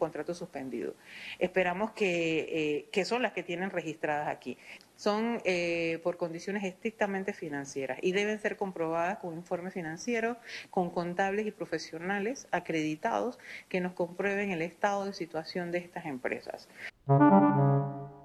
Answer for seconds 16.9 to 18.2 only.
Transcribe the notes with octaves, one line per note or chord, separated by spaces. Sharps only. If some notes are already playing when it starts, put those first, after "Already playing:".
C#3
D4
G3
D4
C#3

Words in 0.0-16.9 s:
contratos suspendidos. Esperamos que, eh, que son las que tienen registradas aquí son eh, por condiciones estrictamente financieras y deben ser comprobadas con informes financieros, con contables y profesionales acreditados que nos comprueben el estado de situación de estas empresas.